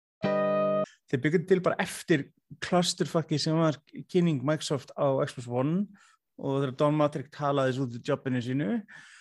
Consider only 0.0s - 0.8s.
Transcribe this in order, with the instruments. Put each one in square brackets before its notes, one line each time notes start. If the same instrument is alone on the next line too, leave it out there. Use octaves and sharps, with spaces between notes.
[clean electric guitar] D3 G3 D4 G4 B4 [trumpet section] D#5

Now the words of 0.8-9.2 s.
þeir byggja þetta til bara eftir clusterfucki sem var kynning Microsoft á Xbox One og þegar Don Matrick talaði þessu út í jobbinu sínu